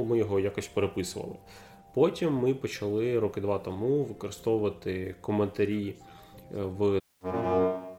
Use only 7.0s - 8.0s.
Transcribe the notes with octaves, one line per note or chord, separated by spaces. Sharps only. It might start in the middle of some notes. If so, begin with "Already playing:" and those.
F#2
A#2
F#2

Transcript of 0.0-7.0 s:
ми його якось переписували. Потім ми почали роки два тому використовувати коментарі е, в